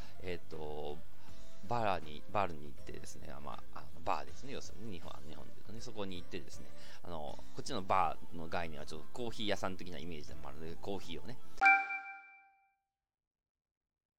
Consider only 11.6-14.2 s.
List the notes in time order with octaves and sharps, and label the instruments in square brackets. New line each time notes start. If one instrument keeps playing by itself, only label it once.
[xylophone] G5 F6 G6 D7